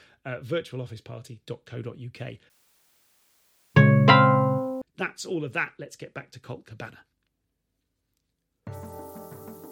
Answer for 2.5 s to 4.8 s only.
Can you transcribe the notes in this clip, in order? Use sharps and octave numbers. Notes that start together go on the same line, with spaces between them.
A#2 C#3 G#3 C#5
C4 F5 B5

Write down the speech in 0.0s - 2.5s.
Uh, virtualofficeparty.co.uk.